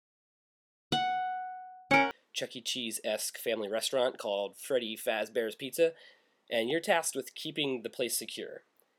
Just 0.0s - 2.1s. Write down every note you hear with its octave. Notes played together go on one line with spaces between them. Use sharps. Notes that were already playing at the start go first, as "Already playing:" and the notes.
F#5
C#4 A#4 F#5